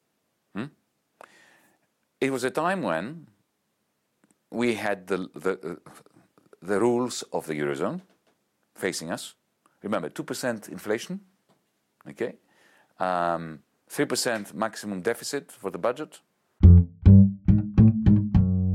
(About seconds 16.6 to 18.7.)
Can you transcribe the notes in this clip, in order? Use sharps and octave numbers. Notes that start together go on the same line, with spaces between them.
F2
G2
G#2
A2
G#2
F#2